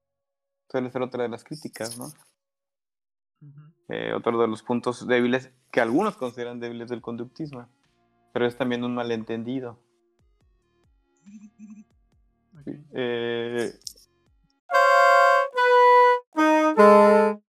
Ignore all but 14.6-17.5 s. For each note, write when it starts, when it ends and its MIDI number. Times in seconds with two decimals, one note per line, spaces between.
14.71 15.40 72
14.71 15.40 73
14.71 15.40 77
15.55 16.12 71
16.37 16.67 63
16.77 17.28 56
16.77 17.28 69